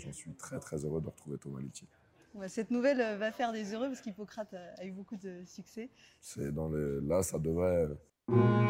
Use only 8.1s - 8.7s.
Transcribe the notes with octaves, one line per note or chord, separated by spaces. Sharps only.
B2
A#2 G#3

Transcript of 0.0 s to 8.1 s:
j'en suis très très heureux de retrouver Thomas. Ouais, cette nouvelle euh, va faire des heureux parce qu'Hippocrate a eu beaucoup de succès. C'est dans les, là, ça devrait